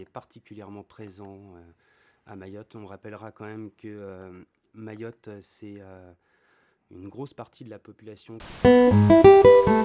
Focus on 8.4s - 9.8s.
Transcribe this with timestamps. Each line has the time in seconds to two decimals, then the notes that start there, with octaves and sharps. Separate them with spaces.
8.65 B3
8.91 G#2
9.10 E4
9.24 G4
9.45 B4
9.67 A3